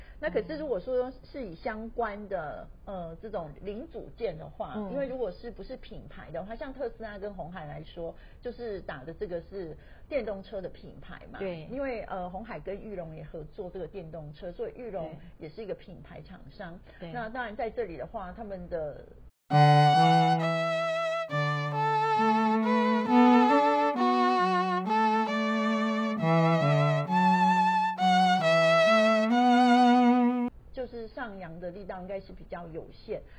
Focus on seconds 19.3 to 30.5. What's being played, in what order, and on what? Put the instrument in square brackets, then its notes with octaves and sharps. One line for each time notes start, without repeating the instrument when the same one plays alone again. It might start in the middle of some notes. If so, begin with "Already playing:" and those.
[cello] D3 [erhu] F#5
[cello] E3
[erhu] E5
[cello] D3 [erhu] D5
[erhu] A4
[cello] A3
[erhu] B4
[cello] B3 [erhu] A4
[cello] D4
[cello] B3 [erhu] F#4
[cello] F#3
[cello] A3 [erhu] A4
[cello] A3 [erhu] D5
[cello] E3 [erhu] E5
[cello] D3
[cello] F#3 [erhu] A5
[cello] F#3 [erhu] F#5
[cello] E3 [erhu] E5
[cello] A3
[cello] B3 [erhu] F#5